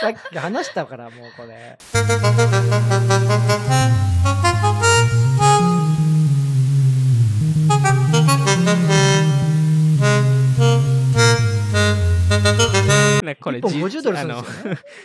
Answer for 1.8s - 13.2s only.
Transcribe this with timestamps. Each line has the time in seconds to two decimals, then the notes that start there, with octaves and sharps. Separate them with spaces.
1.94 G#2 A#3
2.09 A#3
2.23 A#2 G#3
2.38 A#3
2.52 G3
2.71 G#3
2.90 G3
3.10 G3
3.29 G#3
3.48 G#3
3.67 C3 C4
3.81 A#2
3.96 G2
4.11 F2
4.25 G2 C#4
4.44 F4
4.53 G#2
4.63 G#4
4.82 G2 A#4
4.97 A#2
5.12 A#2
5.25 C3
5.40 C#3 G#4
5.59 F3
5.79 D#3
5.98 D#3
6.27 C#3
6.54 C3
6.68 C#3
6.82 C3
7.13 A#2
7.26 G#2
7.41 D#3
7.56 D#3
7.70 C#3 G#4
7.85 G4
7.89 C3
8.08 D#3
8.13 A#3
8.28 C#3 C#4
8.46 G3
8.56 F3
8.66 G#3
8.85 D#3 G3
8.99 C#3
9.13 D#3
9.31 C#3
9.42 D#3
9.96 C#3
10.00 C3 G#3
10.57 C3 A#3
10.81 C#3
10.87 C3
11.15 A#2 A#3
11.39 A#2
11.45 G#2
11.73 G2 G#3
12.01 F2
12.30 G2 G#3
12.45 G#3
12.49 G#2
12.59 A#3
12.68 G#2
12.74 G3
12.88 C#3 G#3